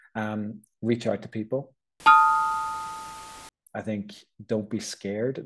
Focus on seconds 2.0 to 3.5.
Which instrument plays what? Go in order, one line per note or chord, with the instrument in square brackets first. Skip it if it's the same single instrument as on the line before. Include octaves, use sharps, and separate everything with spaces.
[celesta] A5 D#6 F6